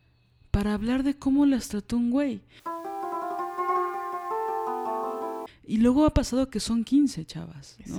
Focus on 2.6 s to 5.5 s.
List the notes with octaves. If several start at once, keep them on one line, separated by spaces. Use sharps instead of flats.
E4
G4
F4
E4
F4
G4
F4
F4
F4
G4
G4
F4
A4
G4
B3
A3
C4
E4